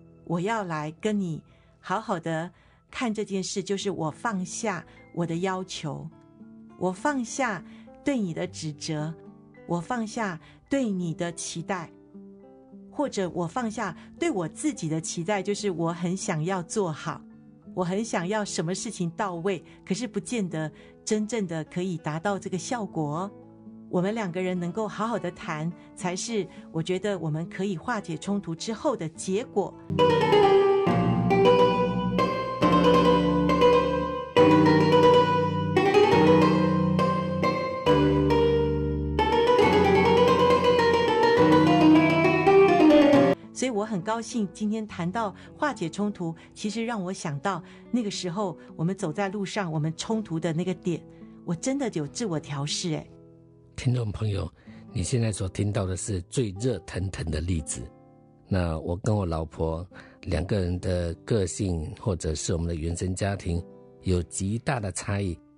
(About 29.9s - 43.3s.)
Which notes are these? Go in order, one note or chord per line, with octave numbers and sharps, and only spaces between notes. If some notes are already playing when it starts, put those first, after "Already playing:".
Already playing: F#2 D#3 G3
B4
A#4
A4
G#4
G4
B1 A#2 F3
G4
B4
B4
C5
D2 D3 F3 C5
C5
B4
C5
B4
C5
B4
C5
G2 D#3 F#3 B4
B4
A#4
A#4
B4
B4
B4
F#4
G4
G#4
A4
F#2 D#3 F#3 A#4
B4
C5
C5
C5
D2 D3 G3 B4
A#4
A4
A#4
B4
G#4
F2 C#3 F#3 A4
G#4
G4
A4
A#4
B4
C5
B4
C5
B4
A#4
A#4
A4
A#4
F#2 D#3 F#3 B4
B4
F4
D#4
E4
E4
F#4
G4
F4
D#4
D4
C#4
C3 F3 C#4